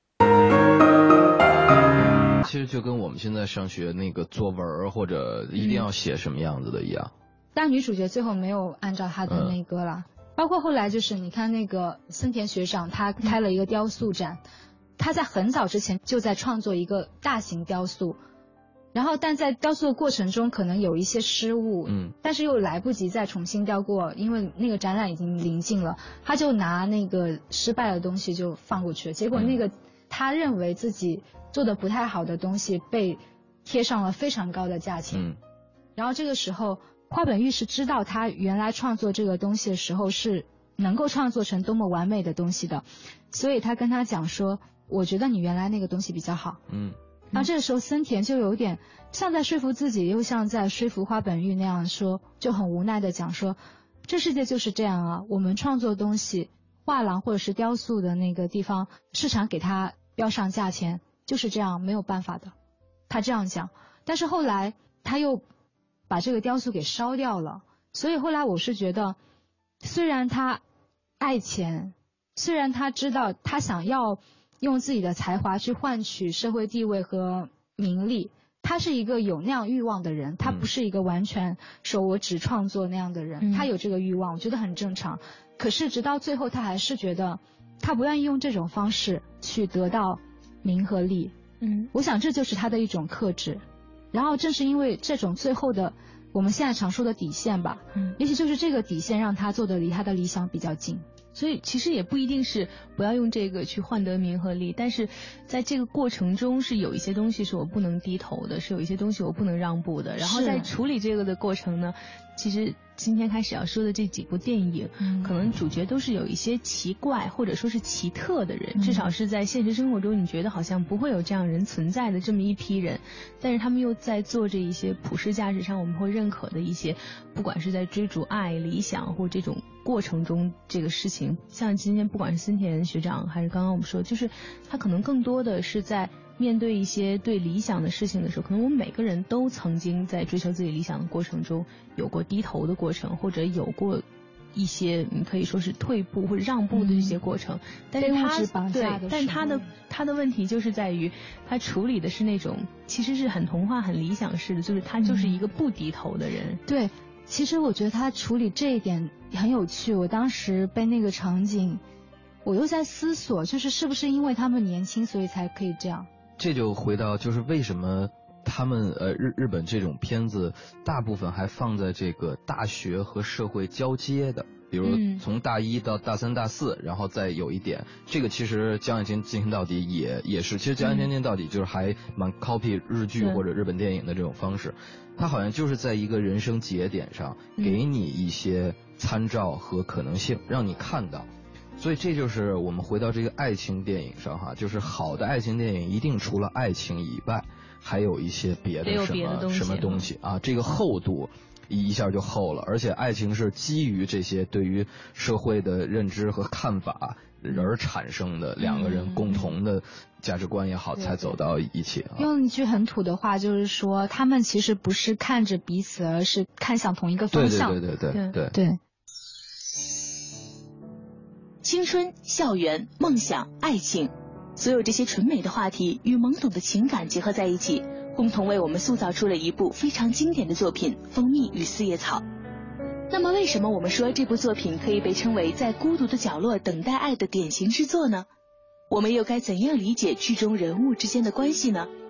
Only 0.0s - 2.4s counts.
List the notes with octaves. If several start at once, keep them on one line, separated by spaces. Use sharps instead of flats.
G#2 A#4 A#5
D#3 C#5 C#6
D#3 D#5 D#6
F3 D#5 D#6
D#2 F5 F6
C#3 D#5 D#6
G#2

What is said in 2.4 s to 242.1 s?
这其实就跟我们现在上学那个作文或者一定要写什么样子的一样。嗯、但女主角最后没有按照她的那个了，嗯、包括后来就是你看那个森田学长，他开了一个雕塑展，嗯、他在很早之前就在创作一个大型雕塑。然后，但在雕塑的过程中可能有一些失误，嗯，但是又来不及再重新雕过，因为那个展览已经临近了，他就拿那个失败的东西就放过去了。结果那个他认为自己做的不太好的东西被贴上了非常高的价钱，嗯，然后这个时候花本玉是知道他原来创作这个东西的时候是能够创作成多么完美的东西的，所以他跟他讲说，我觉得你原来那个东西比较好，嗯。然后这个时候，森田就有点像在说服自己，又像在说服花本玉那样说，就很无奈的讲说，这世界就是这样啊，我们创作东西，画廊或者是雕塑的那个地方，市场给他标上价钱，就是这样，没有办法的。他这样讲，但是后来他又把这个雕塑给烧掉了，所以后来我是觉得，虽然他爱钱，虽然他知道他想要。用自己的才华去换取社会地位和名利，他是一个有那样欲望的人，他不是一个完全说我只创作那样的人，嗯、他有这个欲望，我觉得很正常。可是直到最后，他还是觉得他不愿意用这种方式去得到名和利。嗯，我想这就是他的一种克制。然后正是因为这种最后的我们现在常说的底线吧，嗯，也许就是这个底线让他做的离他的理想比较近。所以其实也不一定是不要用这个去换得名和利，但是在这个过程中是有一些东西是我不能低头的，是有一些东西我不能让步的。然后在处理这个的过程呢，其实今天开始要说的这几部电影，嗯。可能主角都是有一些奇怪或者说是奇特的人，嗯。至少是在现实生活中你觉得好像不会有这样人存在的这么一批人，但是他们又在做着一些普世价值上我们会认可的一些，不管是在追逐爱、理想或这种过程中这个事情。像今天不管是森田学长还是刚刚我们说，就是他可能更多的是在面对一些对理想的事情的时候，可能我们每个人都曾经在追求自己理想的过程中有过低头的过程，或者有过。一些你可以说是退步或者让步的这些过程，但是他质绑架的对，但他的他的问题就是在于他处理的是那种其实是很童话、很理想式的，就是他就是一个不低头的人。对，其实我觉得他处理这一点很有趣。我当时被那个场景，我又在思索，就是是不是因为他们年轻，所以才可以这样？这就回到就是为什么他们呃日日本这种片子大部分还放在这个大学和社会交接的。比如嗯从大一到大三、大四，然后再有一点，这个其实将爱情进行到底也也是，其实将爱情进行到底就是还蛮 copy 日剧或者日本电影的这种方式，它好像就是在一个人生节点上嗯给你一些参照和可能性，让你看到。所以这就是我们回到这个爱情电影上哈，就是好的爱情电影一定除了爱情以外，还有一些别的什么什么东西啊，这个厚度一下就厚了，而且爱情是基于这些对于社会的认知和看法而产生的两个人共同的价值观也好，对才走到一起啊。用一句很土的话，就是说他们其实不是看着彼此，而是看向同一个方对对向。对对对对对。对青春、校园、梦想、爱情，所有这些纯美的话题与懵懂的情感结合在一起，共同为我们塑造出了一部非常经典的作品《蜂蜜与四叶草》。那么，为什么我们说这部作品可以被称为在孤独的角落等待爱的典型之作呢？我们又该怎样理解剧中人物之间的关系呢？